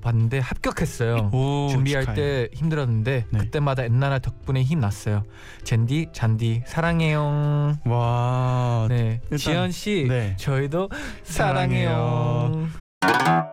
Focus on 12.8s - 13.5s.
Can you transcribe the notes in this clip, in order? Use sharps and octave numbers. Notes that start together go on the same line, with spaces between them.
F#2
A#2
B2
C3
E2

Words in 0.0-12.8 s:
봤는데 합격했어요. 오, 준비할 축하해요. 때 힘들었는데 네. 그때마다 엔나나 덕분에 힘 났어요. 젠디, 잔디 사랑해요. 와, 네, 네, 일단- 지연 씨, 네. 저희도 사랑해요.